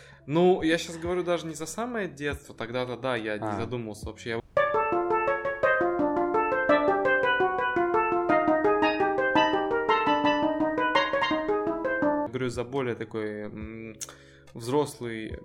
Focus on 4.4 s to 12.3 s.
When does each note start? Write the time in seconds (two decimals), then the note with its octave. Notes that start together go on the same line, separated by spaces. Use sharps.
4.57 C#5 D5
4.74 A4
4.92 F4
5.10 A4
5.28 C#5
5.45 C#5
5.63 C5 C#5 D#5
5.81 F4
5.99 D4
6.17 F4
6.34 A4
6.52 C5
6.69 D4 D5 E5
6.88 G4
7.05 C5
7.23 B4
7.40 F#4
7.58 B4
7.76 F4
7.94 A4
8.12 F4
8.29 D#4 D#5 F5
8.48 D#4
8.64 G#4
8.82 D#4 G#5 A#5
9.00 G4
9.18 C5
9.35 D#4 A5 B5
9.53 G4
9.71 A#4
9.89 A4 A#5 C6
10.06 D4 A5 B5
10.24 D4 A5 B5
10.43 D#4
10.60 D#4
10.78 B4
10.95 C#5 A#5 C6
11.13 C#5
11.22 A#5 C6
11.31 D#4
11.49 G#4
11.67 E4
11.85 C5
12.02 D4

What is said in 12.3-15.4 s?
говорю за более такой м, взрослый